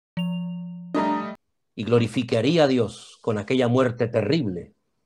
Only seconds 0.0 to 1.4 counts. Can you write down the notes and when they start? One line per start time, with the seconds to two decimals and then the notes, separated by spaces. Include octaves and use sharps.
0.17 F3 F7
0.95 G3 A3 D4 D#5 A#5